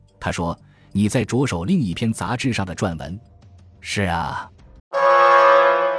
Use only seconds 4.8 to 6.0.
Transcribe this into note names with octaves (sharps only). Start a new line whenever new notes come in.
E3 F3 C#5